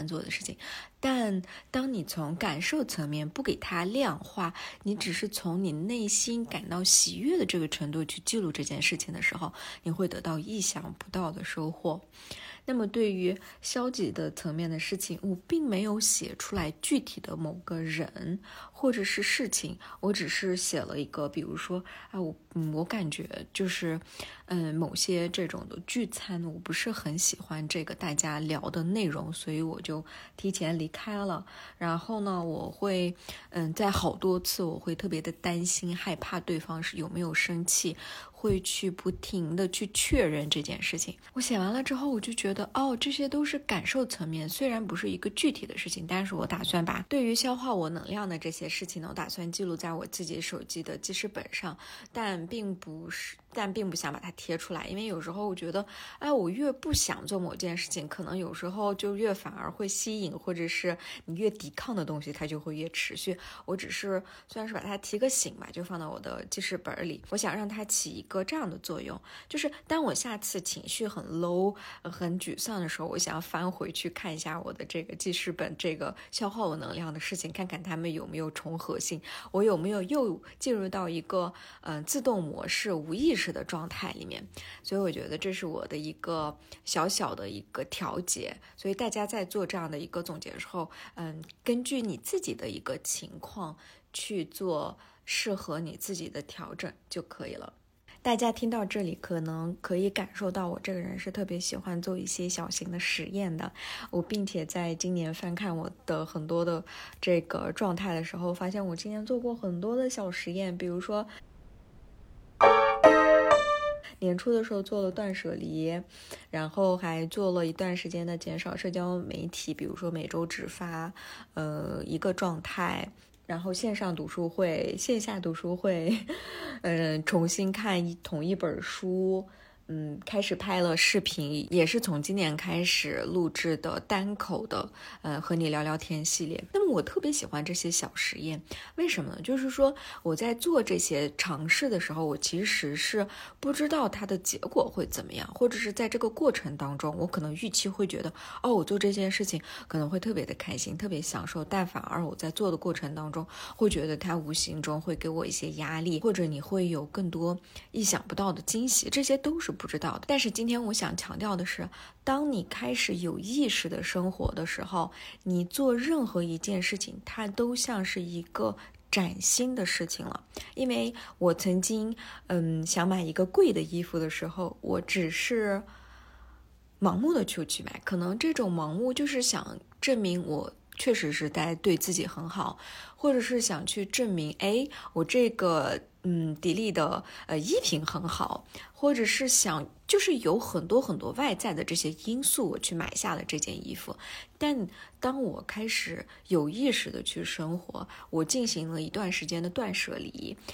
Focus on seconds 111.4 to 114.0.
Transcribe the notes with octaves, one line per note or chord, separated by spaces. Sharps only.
A4 A#4 C#5 G5 A#5 D6
D#4 A4 C5 D#5
D5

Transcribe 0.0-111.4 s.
做的事情，但当你从感受层面不给它量化，你只是从你内心感到喜悦的这个程度去记录这件事情的时候，你会得到意想不到的收获。那么，对于消极的层面的事情，我并没有写出来具体的某个人或者是事情，我只是写了一个，比如说，啊，我，嗯，我感觉就是，嗯，某些这种的聚餐，我不是很喜欢这个大家聊的内容，所以我就提前离开了。然后呢，我会，嗯，在好多次，我会特别的担心、害怕对方是有没有生气。会去不停的去确认这件事情。我写完了之后，我就觉得得，哦，这些都是感受层面，虽然不是一个具体的事情，但是我打算把对于消耗我能量的这些事情呢，我打算记录在我自己手机的记事本上，但并不是。但并不想把它贴出来，因为有时候我觉得，哎，我越不想做某件事情，可能有时候就越反而会吸引，或者是你越抵抗的东西，它就会越持续。我只是算是把它提个醒吧，就放到我的记事本里。我想让它起一个这样的作用，就是当我下次情绪很 low、很沮丧的时候，我想要翻回去看一下我的这个记事本，这个消耗我能量的事情，看看它们有没有重合性，我有没有又进入到一个嗯自动模式、无意识。的状态里面，所以我觉得这是我的一个小小的一个调节。所以大家在做这样的一个总结的时候，嗯，根据你自己的一个情况去做适合你自己的调整就可以了。大家听到这里，可能可以感受到我这个人是特别喜欢做一些小型的实验的。我并且在今年翻看我的很多的这个状态的时候，发现我今年做过很多的小实验。比如说